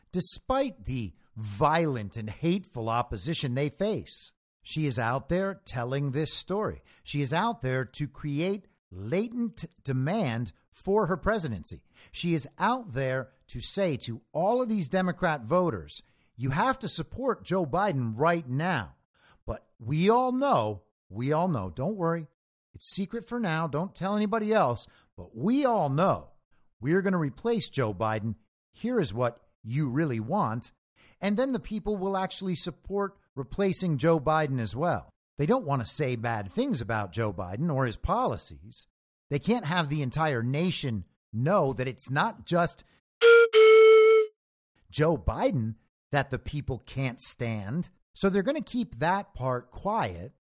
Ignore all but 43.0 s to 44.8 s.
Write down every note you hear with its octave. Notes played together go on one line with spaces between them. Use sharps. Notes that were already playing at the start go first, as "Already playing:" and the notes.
A#4
A4